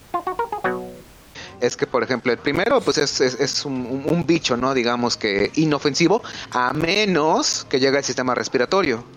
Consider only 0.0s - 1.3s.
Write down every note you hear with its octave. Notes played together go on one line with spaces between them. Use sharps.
F4
F#4
A#4
G#4
B2 F#3 F#4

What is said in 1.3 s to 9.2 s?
es que por ejemplo el primero pues es, es, es un, un- un bicho, ¿no? Digamos que inofensivo, a menos que llegue al sistema respiratorio.